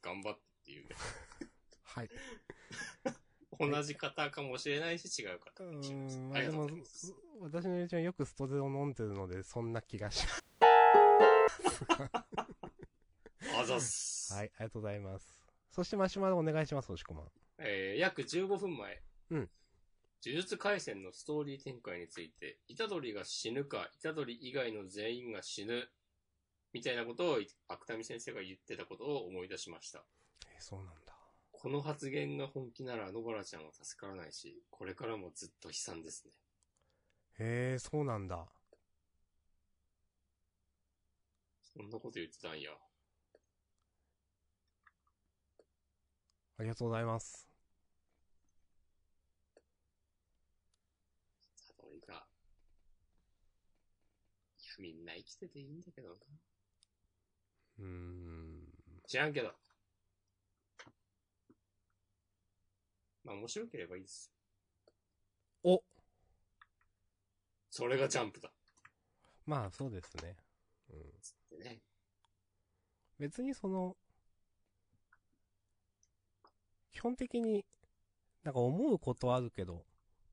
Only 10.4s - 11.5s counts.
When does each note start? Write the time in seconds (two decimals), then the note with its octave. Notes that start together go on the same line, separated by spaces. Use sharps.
10.61 A#4 E5 F#5 G#5 A5
10.94 G#4
11.20 A4 A#4 C5 E5 F5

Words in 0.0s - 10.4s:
頑張ってっていうね。はい。同じ方かもしれないし、違う方かうもしれません。ーん、まあでも。私の友人はよくストゼロ飲んでるので、そんな気がし